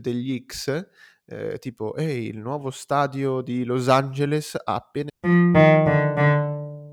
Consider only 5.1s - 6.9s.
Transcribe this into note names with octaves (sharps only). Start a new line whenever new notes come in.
F3
D#3
D3
D3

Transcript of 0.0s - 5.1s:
degli X eh, tipo, ehi, il nuovo stadio di Los Angeles ha appena